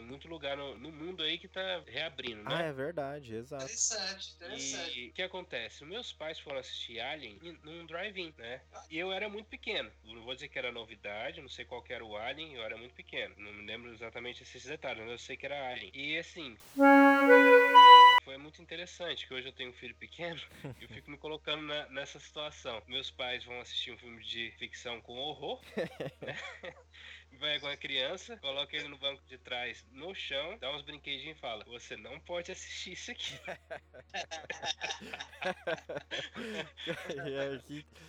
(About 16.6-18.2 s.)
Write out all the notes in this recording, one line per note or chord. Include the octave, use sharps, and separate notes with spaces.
C#4
B4
B5